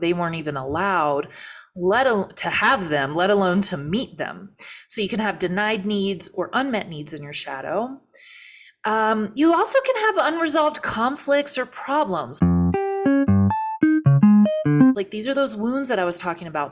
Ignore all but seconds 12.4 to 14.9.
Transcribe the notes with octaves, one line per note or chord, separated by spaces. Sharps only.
F2
G4
C#4
G2
A5
D#4
C#3
G#3
D#5
D3
C4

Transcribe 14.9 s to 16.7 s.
Like these are those wounds that I was talking about.